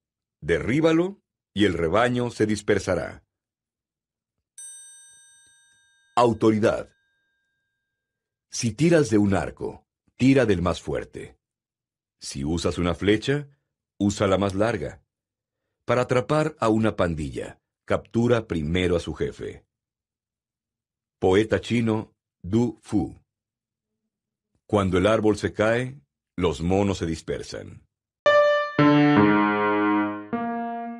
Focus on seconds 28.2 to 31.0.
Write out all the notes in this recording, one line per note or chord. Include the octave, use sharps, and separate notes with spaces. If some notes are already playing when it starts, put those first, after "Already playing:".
D5
D3
G#2
A#3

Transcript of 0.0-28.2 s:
Derríbalo, y el rebaño se dispersará. Autoridad. Si tiras de un arco, tira del más fuerte. Si usas una flecha, usa la más larga. Para atrapar a una pandilla, captura primero a su jefe. Poeta chino Du Fu. Cuando el árbol se cae, los monos se dispersan.